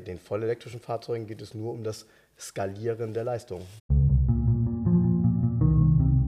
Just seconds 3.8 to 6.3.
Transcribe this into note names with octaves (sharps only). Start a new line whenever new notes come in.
C#2
C2
A#2
A#2
A#2
A#2 F3
A#2
A#2
A#2
C2 D#3
C2
C3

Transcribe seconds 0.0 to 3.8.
den vollelektrischen Fahrzeugen geht es nur um das Skalieren der Leistung,